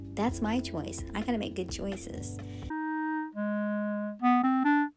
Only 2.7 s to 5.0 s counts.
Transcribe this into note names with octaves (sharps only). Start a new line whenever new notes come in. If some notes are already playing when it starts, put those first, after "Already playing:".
Already playing: D#4
G#3
B3
C4
D4